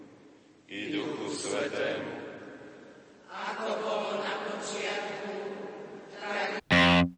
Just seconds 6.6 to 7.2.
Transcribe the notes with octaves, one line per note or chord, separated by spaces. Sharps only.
F2